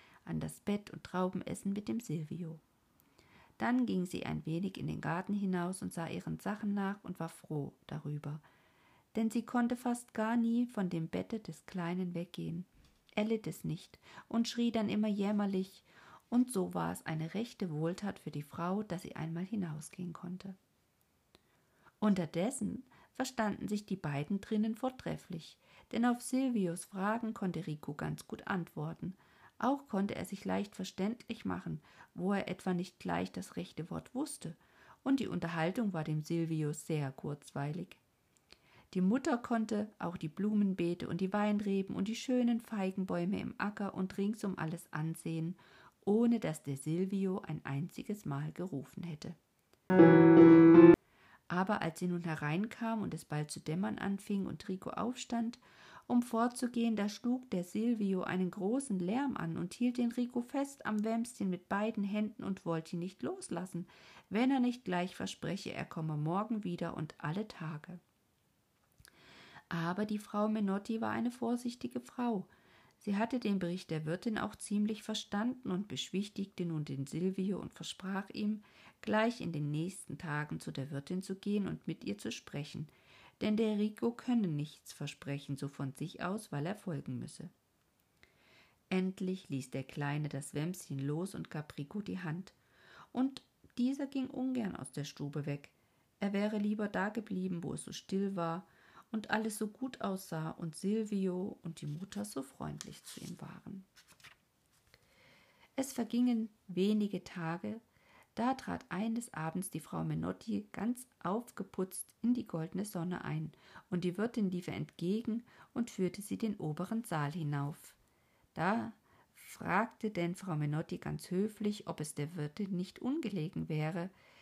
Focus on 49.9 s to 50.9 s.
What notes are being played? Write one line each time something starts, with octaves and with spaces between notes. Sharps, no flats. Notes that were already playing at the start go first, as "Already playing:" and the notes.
Already playing: F#3
E3
E3
F3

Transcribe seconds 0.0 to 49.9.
an das Bett und Trauben essen mit dem Silvio. Dann ging sie ein wenig in den Garten hinaus und sah ihren Sachen nach und war froh darüber, denn sie konnte fast gar nie von dem Bette des Kleinen weggehen. Er litt es nicht und schrie dann immer jämmerlich, und so war es eine rechte Wohltat für die Frau, dass sie einmal hinausgehen konnte. Unterdessen verstanden sich die beiden drinnen vortrefflich, denn auf Silvios Fragen konnte Rico ganz gut antworten, auch konnte er sich leicht verständlich machen, wo er etwa nicht gleich das rechte Wort wusste, und die Unterhaltung war dem Silvius sehr kurzweilig. Die Mutter konnte auch die Blumenbeete und die Weinreben und die schönen Feigenbäume im Acker und ringsum alles ansehen, ohne dass der Silvio ein einziges Mal gerufen hätte.